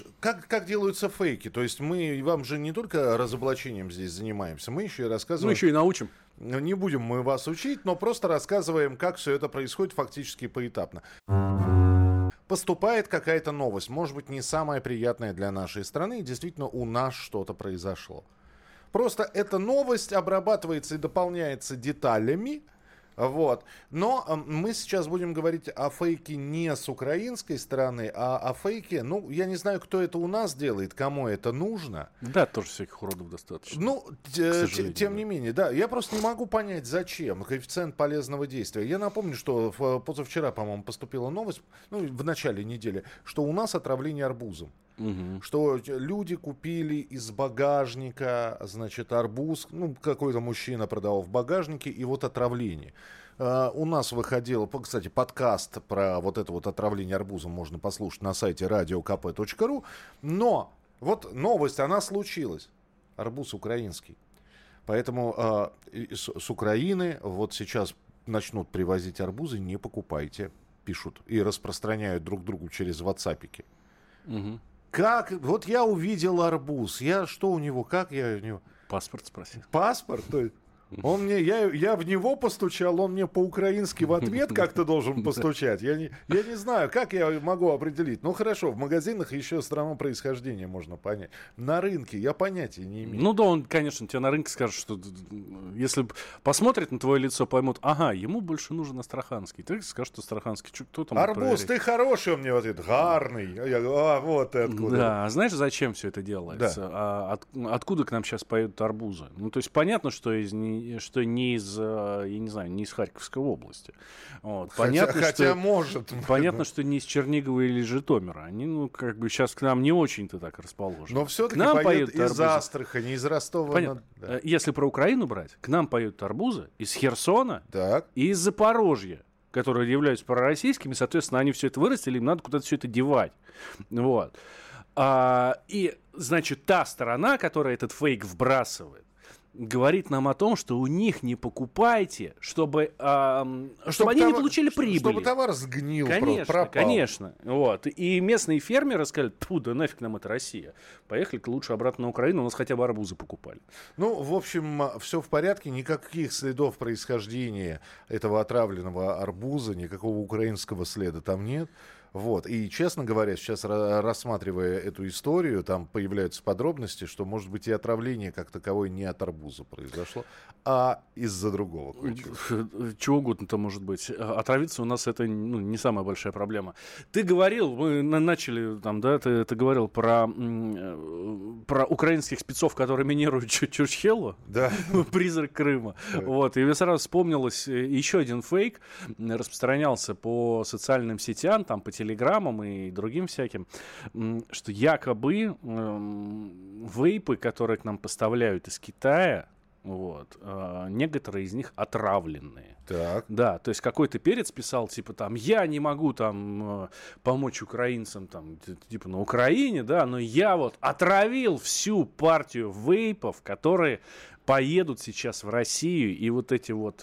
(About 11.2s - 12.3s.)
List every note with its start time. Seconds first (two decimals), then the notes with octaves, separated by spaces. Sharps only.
11.29 G2
11.59 F#2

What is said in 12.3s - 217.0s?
Поступает какая-то новость, может быть, не самая приятная для нашей страны, и действительно у нас что-то произошло. Просто эта новость обрабатывается и дополняется деталями, вот. Но э, мы сейчас будем говорить о фейке не с украинской стороны, а о фейке, ну, я не знаю, кто это у нас делает, кому это нужно. Да, тоже всяких уродов достаточно. Ну, тем да. не менее, да. Я просто не могу понять, зачем коэффициент полезного действия. Я напомню, что позавчера, по-моему, поступила новость, ну, в начале недели, что у нас отравление арбузом. Угу. Что люди купили из багажника, значит, арбуз, ну, какой-то мужчина продавал в багажнике, и вот отравление. Uh, у нас выходил, кстати, подкаст про вот это вот отравление арбузом можно послушать на сайте radiokp.ru, но вот новость, она случилась. Арбуз украинский. Поэтому uh, с, с Украины вот сейчас начнут привозить арбузы, не покупайте, пишут и распространяют друг другу через ватсапики. Угу. Как? Вот я увидел арбуз. Я что у него? Как я у него? Паспорт спросил. Паспорт? То есть он мне, я, я в него постучал, он мне по-украински в ответ как-то должен постучать. Я не, я не знаю, как я могу определить. Ну хорошо, в магазинах еще страну происхождения можно понять. На рынке я понятия не имею. Ну да, он, конечно, тебе на рынке скажет, что если посмотрит на твое лицо, поймут, ага, ему больше нужен астраханский. Ты скажешь, что астраханский. Что, кто там Арбуз, проверить? ты хороший, он мне в ответ, гарный. Я говорю, а вот откуда. Да, а знаешь, зачем все это делается? Да. А, от, откуда к нам сейчас поедут арбузы? Ну то есть понятно, что из что не из, э, я не знаю, не из Харьковской области. Вот. Понятно, хотя, что, хотя может. Понятно, что не из Чернигова или Житомира. Они, ну, как бы сейчас к нам не очень-то так расположены. Но все-таки нам поедут из арбузы. Астрахани, из Ростова. Понятно. Да. Э, если про Украину брать, к нам поедут арбузы из Херсона так. и из Запорожья которые являются пророссийскими, соответственно, они все это вырастили, им надо куда-то все это девать. Вот. А, и, значит, та сторона, которая этот фейк вбрасывает, говорит нам о том, что у них не покупайте, чтобы, э, чтобы, чтобы они товар, не получили прибыли. Чтобы товар сгнил, конечно, пропал. Конечно, вот. И местные фермеры сказали, фу, да нафиг нам это Россия. Поехали лучше обратно на Украину, у нас хотя бы арбузы покупали. Ну, в общем, все в порядке, никаких следов происхождения этого отравленного арбуза, никакого украинского следа там нет. Вот. И, честно говоря, сейчас рассматривая эту историю, там появляются подробности, что, может быть, и отравление как таковое не от арбуза произошло, а из-за другого кое-чего. Чего угодно-то может быть. Отравиться у нас это ну, не самая большая проблема. Ты говорил, мы начали там, да, ты, ты говорил про, про украинских спецов, которые минируют Чурчхеллу. Да. Призрак Крыма. Да. Вот. И мне сразу вспомнилось э, еще один фейк, распространялся по социальным сетям, там, по телевизору, телеграммам и другим всяким, что якобы вейпы, которые к нам поставляют из Китая, вот. А, некоторые из них отравленные. Так. Да, то есть какой-то перец писал, типа там, я не могу там э, помочь украинцам, там, типа на Украине, да, но я вот отравил всю партию вейпов, которые поедут сейчас в Россию, и вот эти вот...